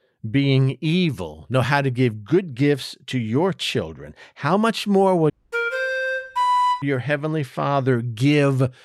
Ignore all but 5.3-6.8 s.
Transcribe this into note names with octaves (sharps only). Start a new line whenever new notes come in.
A#4
C5
B5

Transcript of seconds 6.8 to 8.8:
your heavenly Father give?